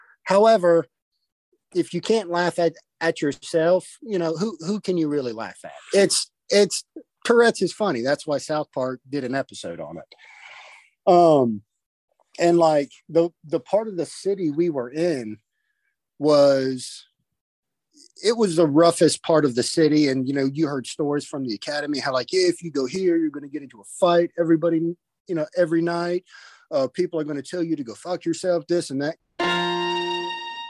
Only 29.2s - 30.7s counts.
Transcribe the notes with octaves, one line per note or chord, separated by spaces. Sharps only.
F3 F4 A#5